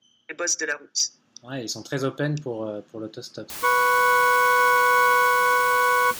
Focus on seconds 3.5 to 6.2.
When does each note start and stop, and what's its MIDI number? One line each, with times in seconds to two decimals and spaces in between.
3.63 6.10 71
3.63 6.10 85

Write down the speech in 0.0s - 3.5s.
les boss de la route. Ouais, ils sont très open pour, euh, pour l'autostop.